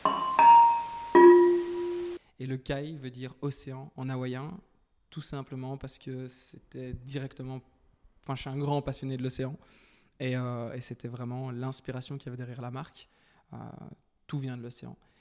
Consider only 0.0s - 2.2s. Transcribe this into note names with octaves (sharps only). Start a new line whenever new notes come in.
C6
A#5
F4